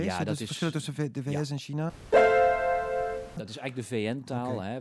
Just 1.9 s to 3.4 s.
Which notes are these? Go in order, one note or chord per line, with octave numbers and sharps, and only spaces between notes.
A4 C5 E5 F5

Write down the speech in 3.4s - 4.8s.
Dat is eigenlijk de VN-taal.